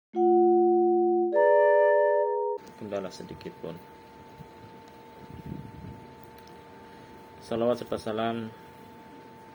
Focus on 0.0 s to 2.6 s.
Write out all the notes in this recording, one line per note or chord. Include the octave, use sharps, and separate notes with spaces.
A3 F4 F#5
G#4 B4 D5 A#5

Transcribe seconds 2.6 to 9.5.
kendala sedikit pun. Salawat serta salam